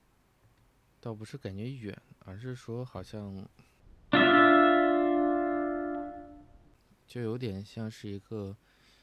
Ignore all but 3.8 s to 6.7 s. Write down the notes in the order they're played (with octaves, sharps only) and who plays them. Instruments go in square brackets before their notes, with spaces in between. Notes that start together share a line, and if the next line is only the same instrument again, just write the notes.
[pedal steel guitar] D4 F4 E5